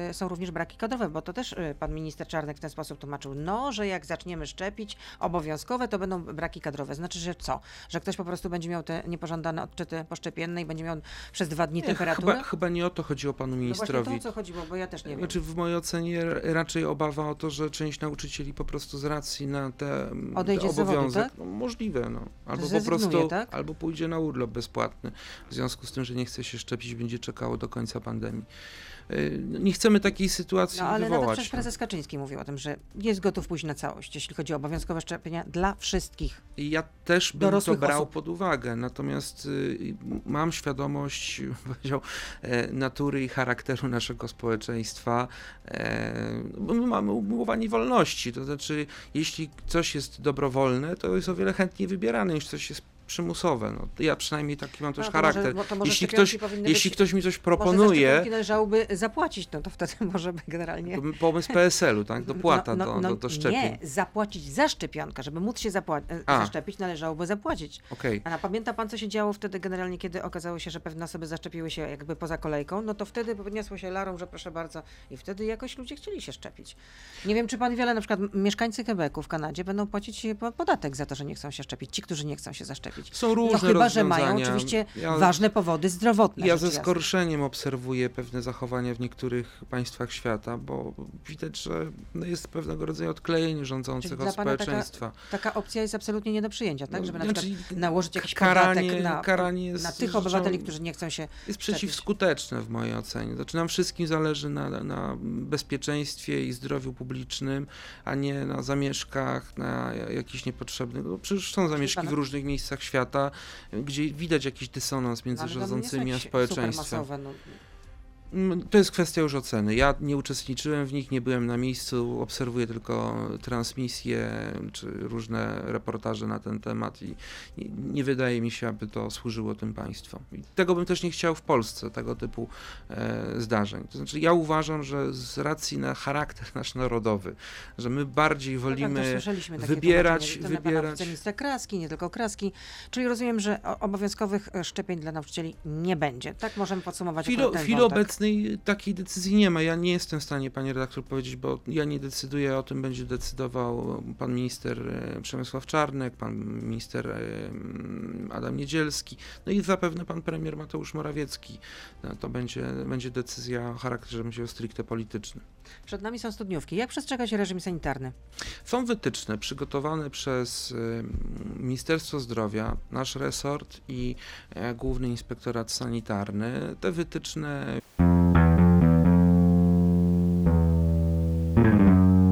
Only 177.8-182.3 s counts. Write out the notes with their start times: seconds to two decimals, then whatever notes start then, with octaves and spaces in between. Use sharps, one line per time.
177.99 F2
178.35 E2
178.58 F2
178.81 E2
179.05 F2
180.46 E2
181.57 A#2
181.64 A2
181.72 G#2
181.79 G2
181.87 F#2